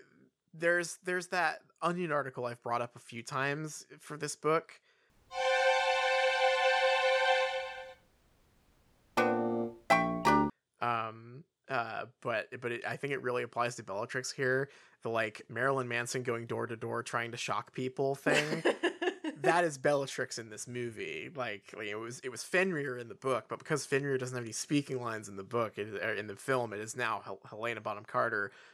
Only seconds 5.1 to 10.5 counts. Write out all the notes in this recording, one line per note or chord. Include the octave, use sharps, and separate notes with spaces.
C5 F#5 G5 A5
A#2 B3 C4 D4
A#1 E5 G5 C#6
D2 D4 G4 A#5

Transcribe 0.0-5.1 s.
there's there's that onion article I've brought up a few times for this book.